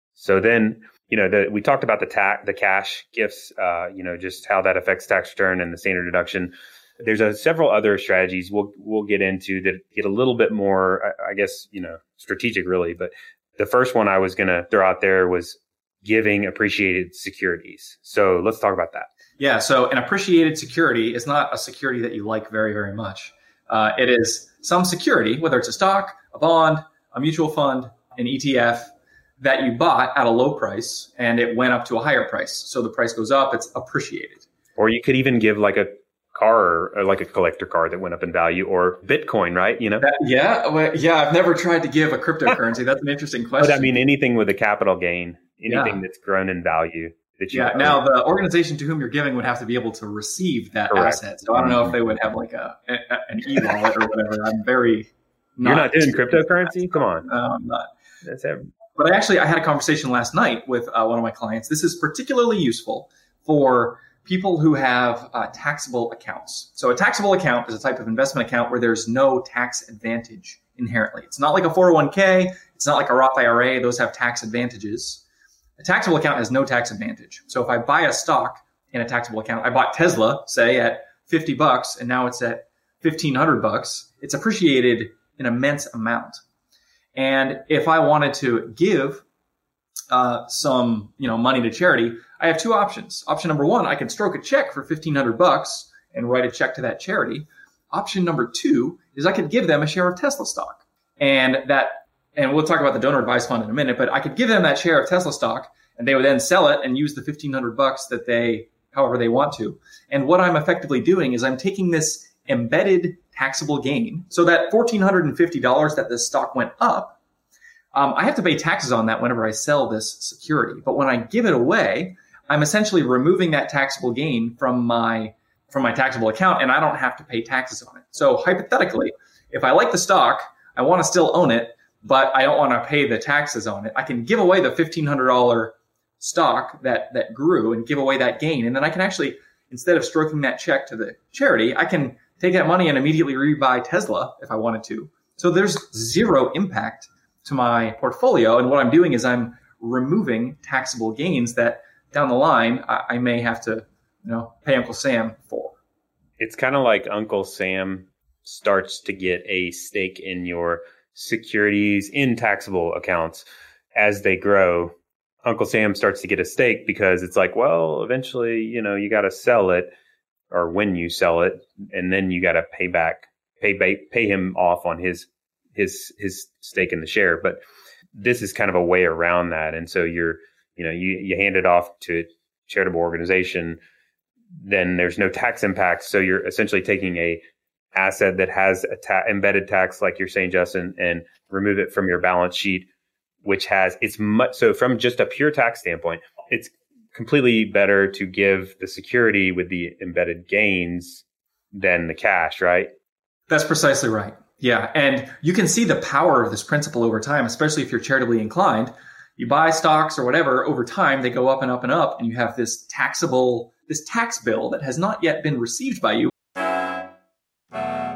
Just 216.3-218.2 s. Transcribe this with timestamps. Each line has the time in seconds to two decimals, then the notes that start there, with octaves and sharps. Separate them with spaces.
216.56 F#2 F#3 C4 E4
217.70 E2 B2 F#3 A3